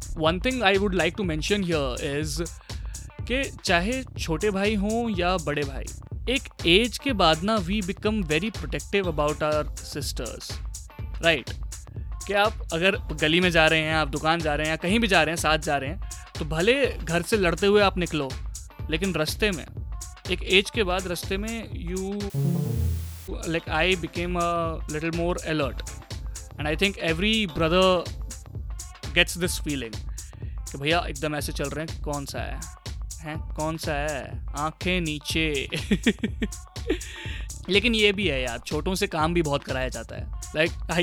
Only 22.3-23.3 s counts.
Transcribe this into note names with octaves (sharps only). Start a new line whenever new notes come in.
C#3
F3
D3
A#2
E2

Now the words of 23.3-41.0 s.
like I became a little more alert and I think every brother gets this feeling कि भैया, एकदम ऐसे चल रहे हैं, कौन सा है? हैं? कौन सा है? आँखें नीचे। लेकिन ये भी है यार, छोटों से काम भी बहुत कराया जाता है। Like I